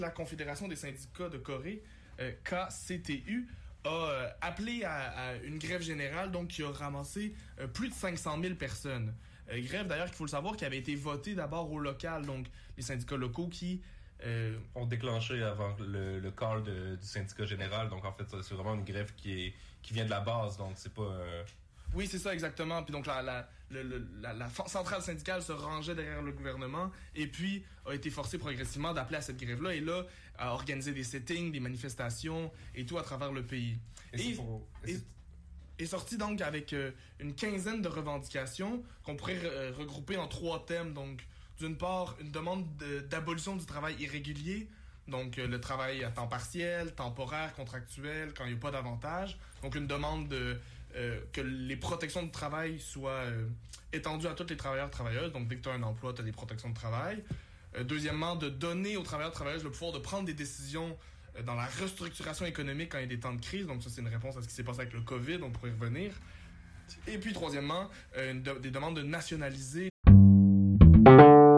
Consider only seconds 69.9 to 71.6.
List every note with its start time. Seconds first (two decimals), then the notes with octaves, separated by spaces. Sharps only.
70.07 G2
70.81 E2
70.94 A2
71.06 C3
71.18 D3